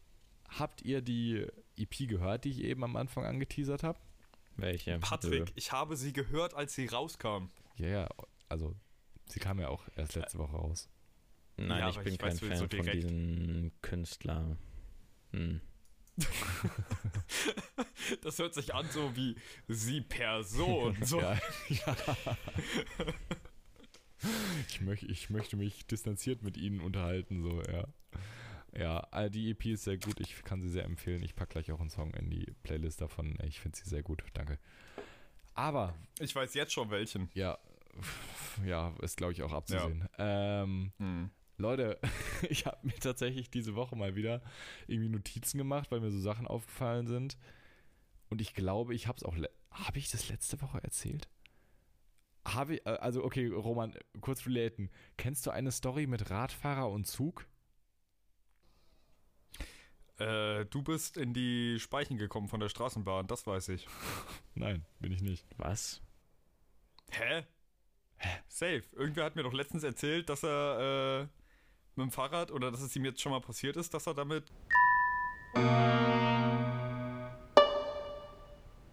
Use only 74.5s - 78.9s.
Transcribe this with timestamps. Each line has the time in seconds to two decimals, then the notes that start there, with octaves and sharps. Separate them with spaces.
74.71 B5 A6 A#6
75.56 B2 A#3
77.57 D5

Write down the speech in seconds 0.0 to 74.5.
Habt ihr die EP gehört, die ich eben am Anfang angeteasert habe? Welche? Patrick, ich habe sie gehört, als sie rauskam. Ja, ja, also sie kam ja auch erst letzte Woche raus. Nein, Ja, ich bin ich kein weiß, Fan so von diesem Künstler. Hm. Das hört sich an so wie sie Person. So. Ja, ja. Ich, möch, ich möchte mich distanziert mit ihnen unterhalten, so, ja. Ja, äh, die EP ist sehr gut, ich kann sie sehr empfehlen. Ich packe gleich auch einen Song in die Playlist davon. Ich finde sie sehr gut, danke. Aber, Ich weiß jetzt schon welchen. ja, ja, ist glaube ich auch abzusehen. Ähm, Hm. Leute, ich habe mir tatsächlich diese Woche mal wieder irgendwie Notizen gemacht, weil mir so Sachen aufgefallen sind. Und ich glaube, ich habe es auch. Habe ich das letzte Woche erzählt? Habe ich, äh, also okay, Roman, kurz relaten. Kennst du eine Story mit Radfahrer und Zug? Äh, du bist in die Speichen gekommen von der Straßenbahn, das weiß ich. Nein, bin ich nicht. Was? Hä? Hä? Safe. Irgendwer hat mir doch letztens erzählt, dass er äh, mit dem Fahrrad oder dass es ihm jetzt schon mal passiert ist, dass er damit